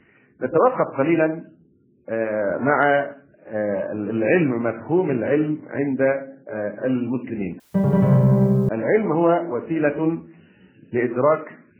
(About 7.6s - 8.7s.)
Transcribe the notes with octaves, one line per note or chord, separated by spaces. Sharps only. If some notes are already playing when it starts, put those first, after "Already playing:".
G3
C#3
G3
C3
G#3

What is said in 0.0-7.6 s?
نتوقف قليلا مع آه، العلم مفهوم العلم عند آه، المسلمين.